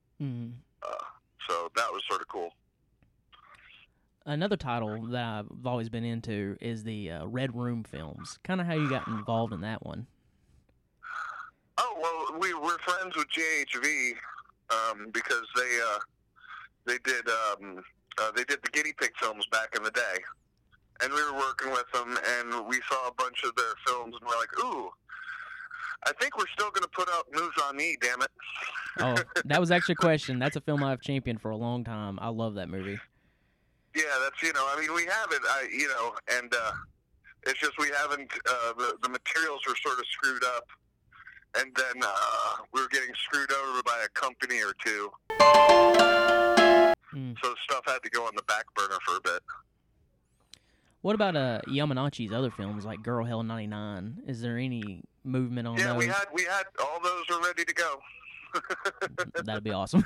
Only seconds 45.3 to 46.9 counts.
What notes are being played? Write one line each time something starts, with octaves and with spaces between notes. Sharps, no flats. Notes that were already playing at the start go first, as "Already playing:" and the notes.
Already playing: A4
D5 A5 C6
A5 C6
F4 A5 C6
E5
D5 F5
F4
F4 E5 G#5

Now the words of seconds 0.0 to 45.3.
mm. Uh, so that was sort of cool. Another title that I've always been into is the uh, Red Room films. Kind of how you got involved in that one. Oh well, we were friends with JHV um, because they uh, they did um, uh, they did the guinea pig films back in the day, and we were working with them, and we saw a bunch of their films, and we're like, ooh. I think we're still going to put out Moves on Me, damn it. Oh, that was actually a question. That's a film I've championed for a long time. I love that movie. Yeah, that's you know. I mean, we have it. I you know, and uh, it's just we haven't. Uh, the the materials are sort of screwed up, and then uh, we were getting screwed over by a company or two.